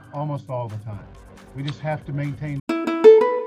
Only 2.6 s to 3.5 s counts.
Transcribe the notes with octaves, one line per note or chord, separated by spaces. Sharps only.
E4
E4
A4
B4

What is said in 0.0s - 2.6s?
almost all the time. We just have to maintain